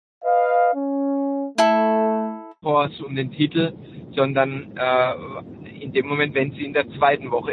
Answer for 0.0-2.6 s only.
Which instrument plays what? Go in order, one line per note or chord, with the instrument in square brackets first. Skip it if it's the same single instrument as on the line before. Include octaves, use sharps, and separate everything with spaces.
[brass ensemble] B4 D#5 F5
C#4
[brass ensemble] A3 [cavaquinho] E4 A4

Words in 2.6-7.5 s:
Horse um den Titel, sondern äh, in dem Moment, wenn sie in der zweiten Woche